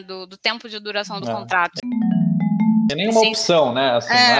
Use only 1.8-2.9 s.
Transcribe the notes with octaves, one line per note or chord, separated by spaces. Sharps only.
B3
A3
F#3
E3
F#3
G#3
A3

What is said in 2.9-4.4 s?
É nenhuma Sim. opção, né? Assim, é.